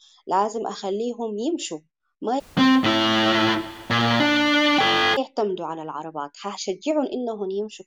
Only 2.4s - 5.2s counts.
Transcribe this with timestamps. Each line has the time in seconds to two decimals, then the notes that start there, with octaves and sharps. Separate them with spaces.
2.58 C4
2.84 A2 E4
3.90 A#2
4.20 D4
4.78 A4 G5